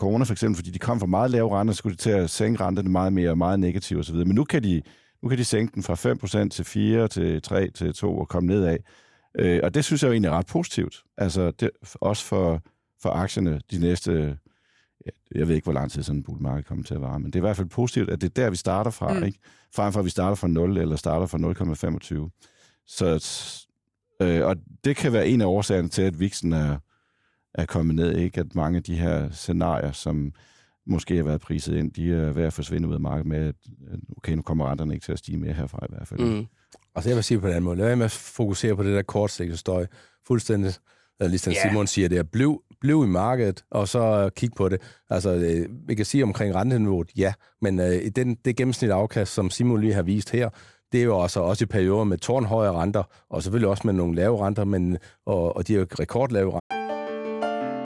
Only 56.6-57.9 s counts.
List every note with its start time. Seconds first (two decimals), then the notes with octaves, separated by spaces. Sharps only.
56.71 A3 G5
56.89 D4
57.07 A3
57.25 A3
57.42 D4 F5
57.61 C3